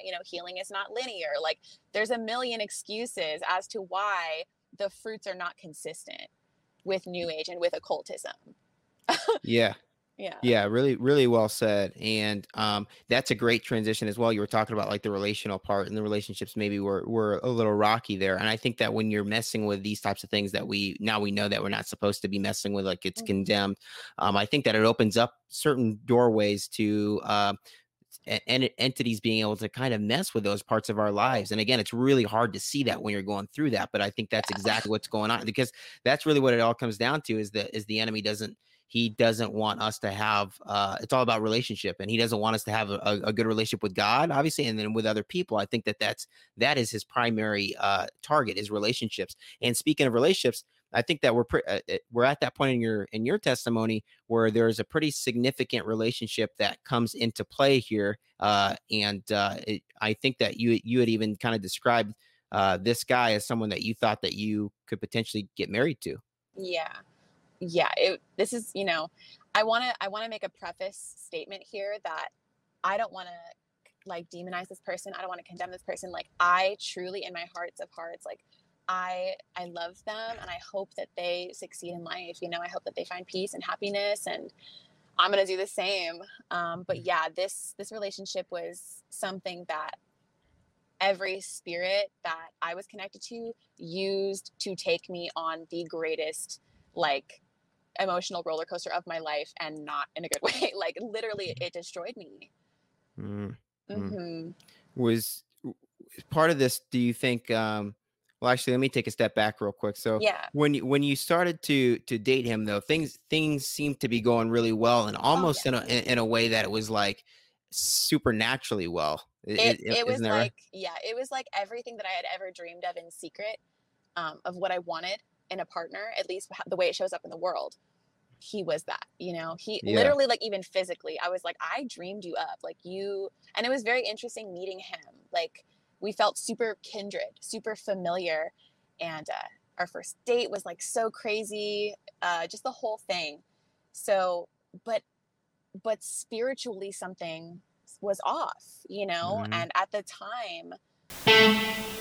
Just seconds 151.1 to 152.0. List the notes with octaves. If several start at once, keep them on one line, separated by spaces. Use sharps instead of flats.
A3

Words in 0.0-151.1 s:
You know, healing is not linear. Like there's a million excuses as to why the fruits are not consistent with new age and with occultism. yeah. Yeah. Yeah really really well said. And um that's a great transition as well. You were talking about like the relational part and the relationships maybe were were a little rocky there. And i think that when you're messing with these types of things that we now we know that we're not supposed to be messing with like it's mm-hmm. condemned um i think that it opens up certain doorways to uh en- entities being able to kind of mess with those parts of our lives. And again, it's really hard to see that when you're going through that, but I think that's exactly what's going on because that's really what it all comes down to is that is the enemy doesn't he doesn't want us to have uh, it's all about relationship and he doesn't want us to have a, a, good relationship with god obviously and then with other people. I think that that's that is his primary uh, target is relationships. And speaking of relationships I think that we're pre- uh, we're at that point in your in your testimony where there is a pretty significant relationship that comes into play here, uh, and uh, it, I think that you you had even kind of described uh, this guy as someone that you thought that you could potentially get married to. Yeah, yeah. It, this is you know, I want to I want to make a preface statement here that I don't want to like demonize this person. I don't want to condemn this person. Like I truly, in my hearts of hearts, like I I love them and I hope that they succeed in life. You know, I hope that they find peace and happiness and I'm gonna do the same. Um, but yeah, this this relationship was something that every spirit that I was connected to used to take me on the greatest like emotional roller coaster of my life and not in a good way. like literally it destroyed me. Mm. hmm Was part of this? Do you think? Um, well, actually, let me take a step back real quick. So, Yeah. when you when you started to to date him, though, things things seemed to be going really well, and almost in a in, a way that it was like supernaturally well. I- It, it was isn't right? like, yeah, it was like everything that I had ever dreamed of in secret um, of what I wanted in a partner, at least the way it shows up in the world. He was that, you know, he Yeah. literally, like, even physically, I was like, I dreamed you up. Like, you, and it was very interesting meeting him. Like, we felt super kindred, super familiar. And uh, our first date was like so crazy, uh, just the whole thing. So, but, but spiritually, something was off, you know? Mhm. And at the time,